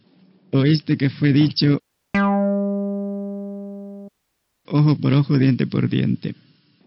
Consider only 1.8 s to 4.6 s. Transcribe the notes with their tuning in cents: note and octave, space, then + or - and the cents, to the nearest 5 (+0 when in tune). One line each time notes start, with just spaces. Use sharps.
G3 +35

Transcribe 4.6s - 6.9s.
ojo por ojo, diente por diente.